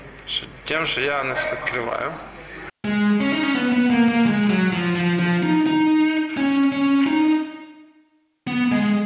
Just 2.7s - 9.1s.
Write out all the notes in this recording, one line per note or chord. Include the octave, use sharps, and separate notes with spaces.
G#3
C#4
D#4
C#4
B3
B3
A#3
A#3
G#3
F#3
F3
F3
F3
D#4
D#4
C#4
C#4
D#4
B3
G#3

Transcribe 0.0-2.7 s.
Что тем, что я значит, открываю,